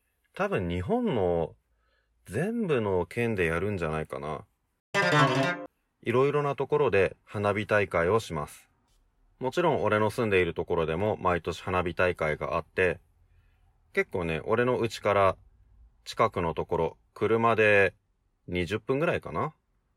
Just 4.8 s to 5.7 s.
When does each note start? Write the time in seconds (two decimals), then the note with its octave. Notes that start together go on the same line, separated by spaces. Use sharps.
4.94 G3
5.02 F3
5.12 D3
5.19 C3
5.27 B2
5.35 C3
5.43 F3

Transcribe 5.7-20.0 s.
いろいろなところで花火大会をします。もちろん俺の住んでいるところでも毎年花火大会があって、結構ね、俺の家から近くのところ、車で 20分ぐらいかな。